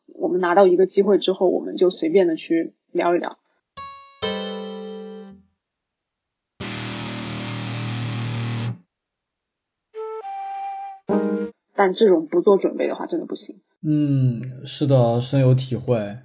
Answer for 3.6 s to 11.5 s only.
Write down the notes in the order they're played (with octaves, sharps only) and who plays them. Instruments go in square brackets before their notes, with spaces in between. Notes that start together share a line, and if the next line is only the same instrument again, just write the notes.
[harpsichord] C#5
[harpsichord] G3 C5 B5 [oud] A4 B4 D#5
[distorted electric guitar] A#2 G3
[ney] A4
G5
[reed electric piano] G3 G#3 D#4 [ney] A#4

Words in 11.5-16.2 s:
但这种不做准备的话，真的不行。嗯，是的，深有体会。